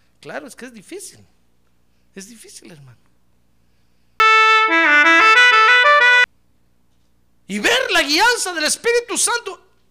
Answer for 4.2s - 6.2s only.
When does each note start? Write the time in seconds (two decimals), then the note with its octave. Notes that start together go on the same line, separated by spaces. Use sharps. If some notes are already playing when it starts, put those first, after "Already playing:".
Already playing: A4
4.71 E4
4.88 D4
5.04 E4
5.20 A4
5.36 B4
5.52 A4
5.68 B4
5.84 D5
6.01 B4